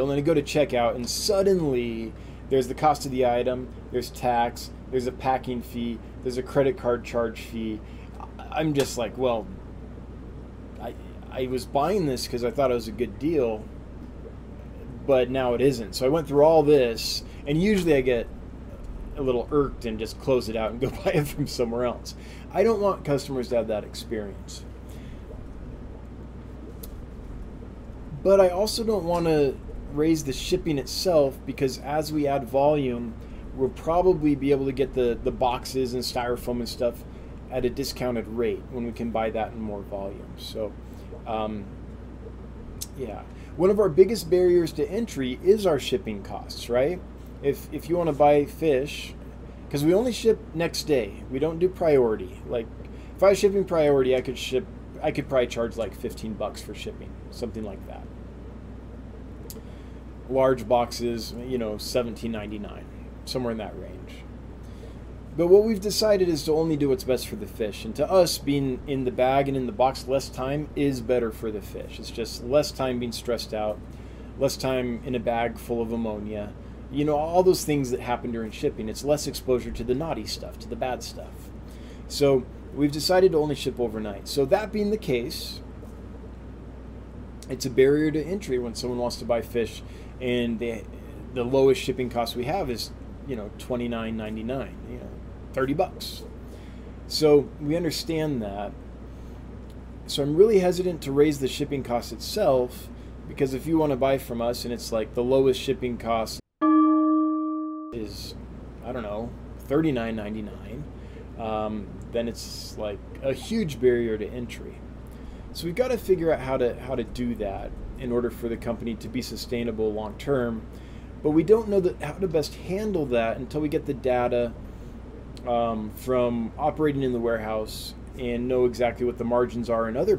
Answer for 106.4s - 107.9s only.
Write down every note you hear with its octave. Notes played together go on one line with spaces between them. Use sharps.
D#4 D#5 D6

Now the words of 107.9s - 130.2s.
is I don't know thirty nine ninety nine, um, then it's like a huge barrier to entry. So we've got to figure out how to how to do that in order for the company to be sustainable long term but we don't know that how to best handle that until we get the data um, from operating in the warehouse and know exactly what the margins are in other